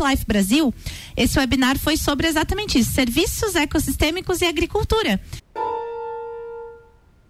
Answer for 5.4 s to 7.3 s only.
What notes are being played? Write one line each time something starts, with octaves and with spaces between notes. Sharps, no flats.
A#4 A5 B5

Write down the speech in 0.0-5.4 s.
Life Brasil. Esse webinar foi sobre exatamente isso: serviços ecossistêmicos e agricultura.